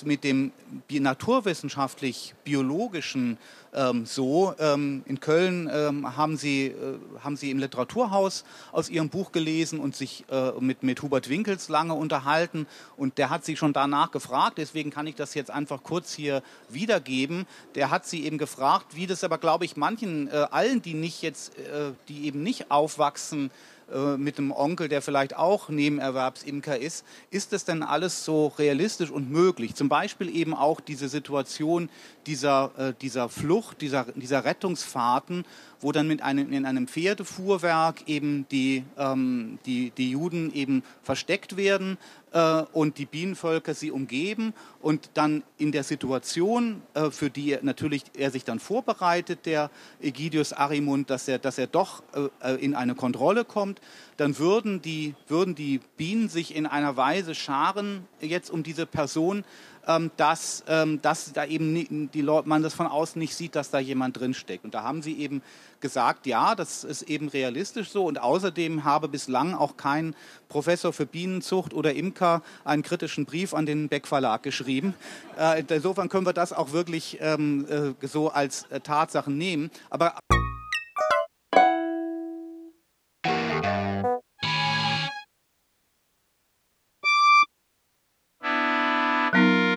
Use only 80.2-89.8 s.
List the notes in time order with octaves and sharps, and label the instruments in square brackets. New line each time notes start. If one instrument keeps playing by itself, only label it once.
[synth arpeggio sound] A#1 C#6 A#6 [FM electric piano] D#6
[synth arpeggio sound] A#6 E7
[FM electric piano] D#5 F#5 D6
[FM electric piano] D5 C6 F#6 [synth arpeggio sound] E5
[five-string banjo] E4 F#5
[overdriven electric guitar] E3 A#3 [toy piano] G4 F#5
[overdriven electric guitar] D#2 [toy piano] G4 A4 E5
[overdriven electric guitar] G2 [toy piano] D#5 F5
[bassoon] B3
[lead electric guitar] A2 B5 [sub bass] D#3 [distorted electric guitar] C#4 G4 [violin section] G#5
[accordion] D6
[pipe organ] B3 D4 E4
[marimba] F#3 B3 D#4 [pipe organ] F4 A#4